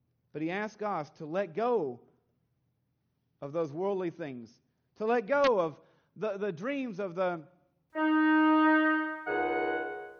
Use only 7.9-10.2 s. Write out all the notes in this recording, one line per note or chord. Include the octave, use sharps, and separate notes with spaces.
D#4
C#2 D#3 G#4 F#5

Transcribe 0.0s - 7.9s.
But He asks us to let go of those worldly things, to let go of the, the dreams of the,